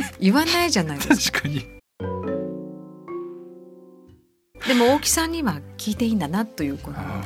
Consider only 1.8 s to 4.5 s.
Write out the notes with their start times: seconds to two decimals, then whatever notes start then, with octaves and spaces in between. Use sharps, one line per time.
2.00 F#2 F#3 A#4 B4 B5
2.23 D#3 F#3 C4 A4 C#5
3.08 F4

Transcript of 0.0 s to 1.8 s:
言わないじゃないですか。確かに。